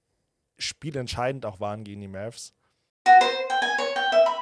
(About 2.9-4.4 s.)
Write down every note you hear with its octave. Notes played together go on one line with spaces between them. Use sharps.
F#4
C5
G5
G#5
C#5
G5
E5
B5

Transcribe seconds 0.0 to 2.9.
spielentscheidend auch waren gegen die Mavs.